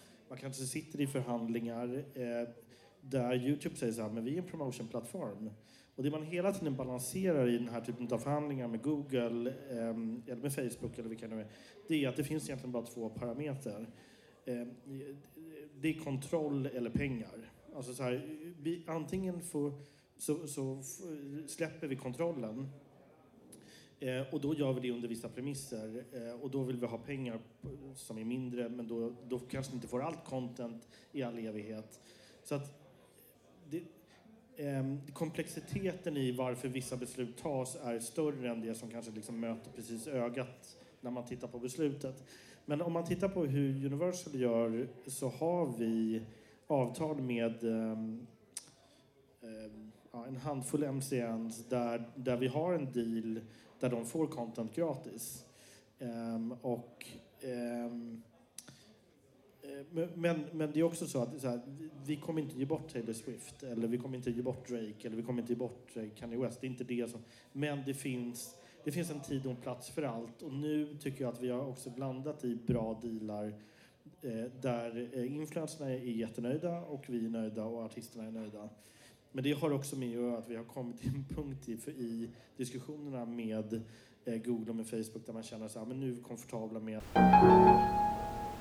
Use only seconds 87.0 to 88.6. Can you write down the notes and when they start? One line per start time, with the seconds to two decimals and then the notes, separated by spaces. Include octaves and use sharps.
87.16 B1 G5
87.33 G#5
87.41 A2 F#3
87.50 A5
87.67 G#5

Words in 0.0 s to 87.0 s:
Man kanske sitter i förhandlingar eh, där Youtube säger så här, men vi är en promotionplattform. Och det man hela tiden balanserar i den här typen av förhandlingar med Google eh, eller med Facebook eller vilka det nu är, det är att det finns egentligen bara två parametrar. Eh, det är kontroll eller pengar. Alltså så här, vi, antingen får, så, så släpper vi kontrollen eh, och då gör vi det under vissa premisser eh, och då vill vi ha pengar som är mindre men då, då kanske inte får allt content i all evighet. Så att det, eh, komplexiteten i varför vissa beslut tas är större än det som kanske liksom möter precis ögat när man tittar på beslutet. Men om man tittar på hur Universal gör så har vi avtal med um, eh, ja, en handfull MCNs där, där vi har en deal där de får content gratis. Um, och, um, men, men det är också så att så här, vi kommer inte ge bort Taylor Swift eller vi kommer inte ge bort Drake eller vi kommer inte ge bort eh, Kanye West. Det är inte det som... Men det finns, det finns en tid och en plats för allt och nu tycker jag att vi har också blandat i bra dealar eh, där eh, influenserna influencerna är jättenöjda och vi är nöjda och artisterna är nöjda. Men det har också med att göra att vi har kommit till en punkt i, i diskussionerna med eh, Google och med Facebook där man känner att ah, nu är vi komfortabla med